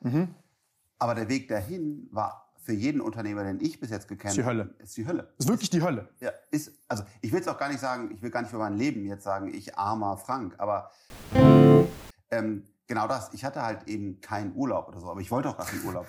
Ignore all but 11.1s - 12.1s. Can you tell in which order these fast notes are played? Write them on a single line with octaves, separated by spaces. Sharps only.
A2 C4 D3 A3 F3